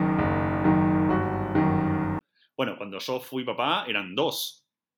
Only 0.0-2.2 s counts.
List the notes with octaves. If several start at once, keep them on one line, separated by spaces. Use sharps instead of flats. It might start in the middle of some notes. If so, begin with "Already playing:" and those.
Already playing: F#1 F#2 D#3
F#1
F#2 D#3
G1 F#4
F#2 D#3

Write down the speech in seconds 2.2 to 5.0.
Bueno, cuando yo fui papá eran dos.